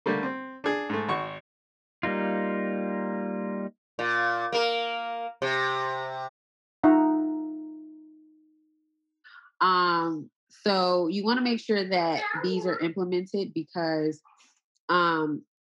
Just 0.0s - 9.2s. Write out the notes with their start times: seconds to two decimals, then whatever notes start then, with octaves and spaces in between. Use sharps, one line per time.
0.06 D3 G3 A3 A#3
0.23 C4
0.64 D4 G#4
0.89 G#2 A3
1.09 G#1 F#4 C#6
2.03 G3 A#3 D#4 F4
3.99 A#2
4.52 A#3 A#4
5.42 C3
6.83 D#4 F4 E5 F#5 A#5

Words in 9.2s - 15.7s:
Um, so you want to make sure that these are implemented because um,